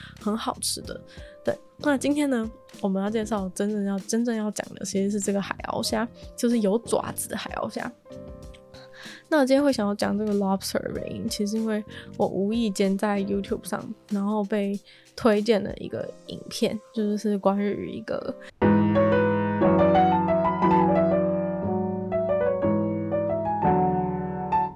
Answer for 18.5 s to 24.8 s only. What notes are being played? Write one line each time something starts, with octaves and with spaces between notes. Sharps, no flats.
G#2 E3 B4
C#5
B4
F#2 E3 C#5
D5
F#5
A5
E5
B5
F#2 E3 B5
A5
G#5
D5
E5
D5
G#2 F#3
E5
D5
B4
C#5
G#2 E3 C#5
D5
E5
G#5
E2 D3 F#3 A5
A5